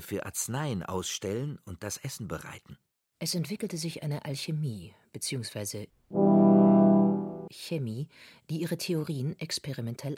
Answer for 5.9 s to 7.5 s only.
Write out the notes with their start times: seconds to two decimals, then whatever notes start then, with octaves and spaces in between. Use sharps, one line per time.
6.14 G2 B2 E3 G3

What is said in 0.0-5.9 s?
für Arzneien ausstellen und das Essen bereiten. Es entwickelte sich eine Alchemie bzw.